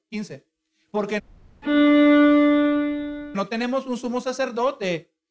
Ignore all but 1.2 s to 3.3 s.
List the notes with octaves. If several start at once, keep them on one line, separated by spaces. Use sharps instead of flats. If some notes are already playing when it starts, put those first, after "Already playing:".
D4